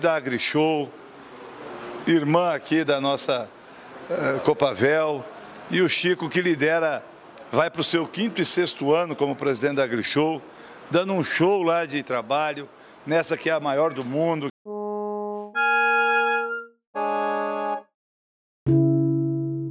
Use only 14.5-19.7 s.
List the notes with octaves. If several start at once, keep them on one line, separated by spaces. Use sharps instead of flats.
G#3
A#3 G#5 F6
G#3 D4 G#4 C#5 G#5
C#3 E4